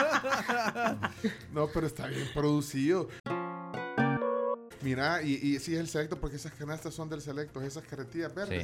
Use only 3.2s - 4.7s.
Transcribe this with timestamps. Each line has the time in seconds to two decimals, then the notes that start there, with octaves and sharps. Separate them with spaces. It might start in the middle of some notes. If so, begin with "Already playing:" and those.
3.26 F3 C#4
3.74 B4 F#5
3.98 C#3 A#3 D5 G5
4.22 B4 C#5